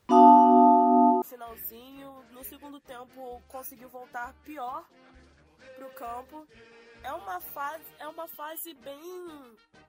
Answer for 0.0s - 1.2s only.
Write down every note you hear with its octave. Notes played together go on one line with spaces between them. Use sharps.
B3 D4 F#4 F5 A5 D#6